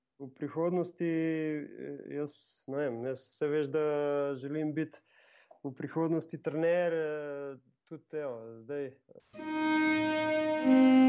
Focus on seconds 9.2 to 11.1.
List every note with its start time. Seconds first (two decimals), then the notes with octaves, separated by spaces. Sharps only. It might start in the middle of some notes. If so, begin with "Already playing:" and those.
9.39 D#4
10.62 C4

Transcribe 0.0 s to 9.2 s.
v prihodnosti, eh, jaz ne vem, jaz se veš, da želim biti v prihodnosti trener. eh, Tudi evo, zdaj